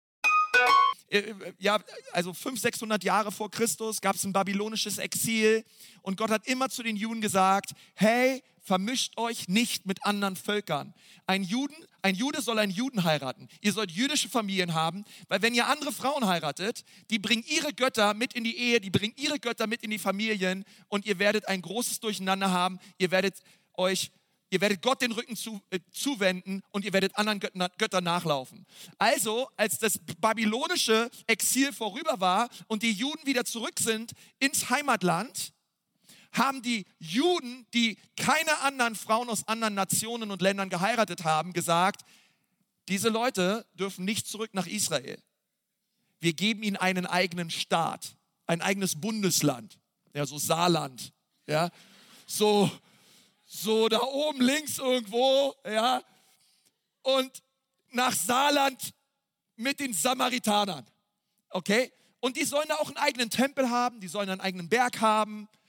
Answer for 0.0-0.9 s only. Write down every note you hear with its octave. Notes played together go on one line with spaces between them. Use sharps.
D#6
B3
C6 C#6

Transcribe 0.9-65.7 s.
äh, äh, ja, also 500, 600 Jahre vor Christus gab es ein babylonisches Exil und Gott hat immer zu den Juden gesagt, hey, vermischt euch nicht mit anderen Völkern. Ein Juden, ein Jude soll einen Juden heiraten. Ihr sollt jüdische Familien haben, weil wenn ihr andere Frauen heiratet, die bringen ihre Götter mit in die Ehe, die bringen ihre Götter mit in die Familien und ihr werdet ein großes Durcheinander haben. Ihr werdet euch Ihr werdet Gott den Rücken zu, äh, zuwenden und ihr werdet anderen Götter, Götter nachlaufen. Also, als das babylonische Exil vorüber war und die Juden wieder zurück sind ins Heimatland, haben die Juden, die keine anderen Frauen aus anderen Nationen und Ländern geheiratet haben, gesagt, diese Leute dürfen nicht zurück nach Israel. Wir geben ihnen einen eigenen Staat, ein eigenes Bundesland, ja, so Saarland, ja, so, so da oben links irgendwo, ja, und nach Saarland mit den Samaritanern, okay? Und die sollen da auch einen eigenen Tempel haben, die sollen einen eigenen Berg haben,